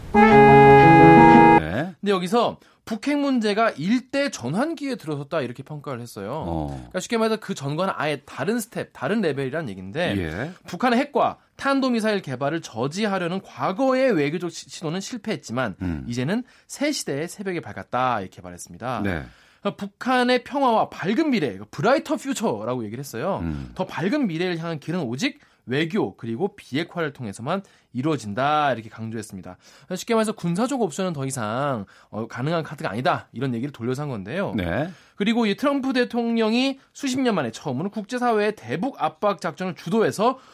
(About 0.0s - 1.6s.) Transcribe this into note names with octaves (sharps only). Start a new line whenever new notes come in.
A3 G#4
A4
C#3 G#4
C#3
C#3
E3
E3
A#3
A#3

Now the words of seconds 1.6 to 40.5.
네. 근데 여기서 북핵 문제가 일대 전환기에 들어섰다 이렇게 평가를 했어요. 어. 그러니까 쉽게 말해서 그 전과는 아예 다른 스텝, 다른 레벨이라는 얘기인데 예. 북한의 핵과 탄도미사일 개발을 저지하려는 과거의 외교적 시도는 실패했지만 음. 이제는 새 시대의 새벽이 밝았다 이렇게 말했습니다. 네. 북한의 평화와 밝은 미래, 브라이터 퓨처라고 얘기를 했어요. 음. 더 밝은 미래를 향한 길은 오직 외교 그리고 비핵화를 통해서만 이루어진다 이렇게 강조했습니다. 쉽게 말해서 군사적 옵션은 더 이상 어, 가능한 카드가 아니다 이런 얘기를 돌려서 한 건데요. 네. 그리고 이 트럼프 대통령이 수십 년 만에 처음으로 국제사회의 대북 압박 작전을 주도해서